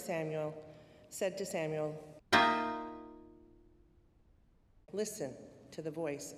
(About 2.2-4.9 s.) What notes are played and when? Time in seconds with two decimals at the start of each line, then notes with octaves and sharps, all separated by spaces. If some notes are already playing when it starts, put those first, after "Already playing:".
2.33 A#3 D#4 F4 E5 G5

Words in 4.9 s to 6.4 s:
Listen to the voice